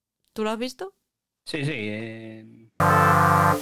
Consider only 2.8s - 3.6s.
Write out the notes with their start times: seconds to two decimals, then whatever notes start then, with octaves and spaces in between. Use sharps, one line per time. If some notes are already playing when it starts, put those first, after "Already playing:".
Already playing: G2 D3 F3
2.89 A4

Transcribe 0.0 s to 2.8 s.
¿Tú lo has visto? Sí, sí. Eh,